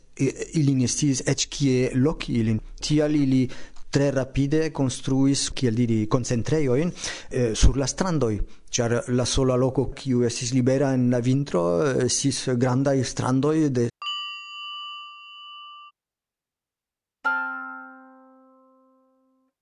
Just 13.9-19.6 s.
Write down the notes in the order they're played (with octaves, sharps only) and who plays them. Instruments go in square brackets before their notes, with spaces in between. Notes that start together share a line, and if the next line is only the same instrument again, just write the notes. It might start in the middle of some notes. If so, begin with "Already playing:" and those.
[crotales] D6 F#7
[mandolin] C4 A5 F6